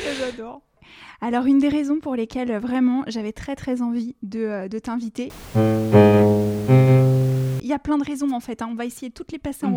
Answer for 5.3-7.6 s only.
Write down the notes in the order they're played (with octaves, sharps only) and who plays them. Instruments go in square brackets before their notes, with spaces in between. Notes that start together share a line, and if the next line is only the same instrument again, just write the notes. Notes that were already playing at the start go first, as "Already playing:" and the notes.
[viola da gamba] A2
G#2
C3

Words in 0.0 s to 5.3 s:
J'adore. Alors, une des raisons pour lesquelles euh, vraiment j'avais très très envie de, euh, t'inviter,